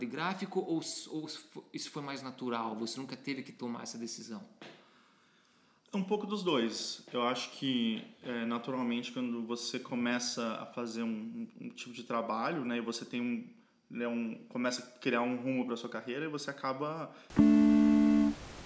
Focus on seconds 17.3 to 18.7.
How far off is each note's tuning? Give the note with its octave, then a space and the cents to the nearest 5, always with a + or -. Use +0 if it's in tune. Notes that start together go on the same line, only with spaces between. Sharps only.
A3 +0 D4 -5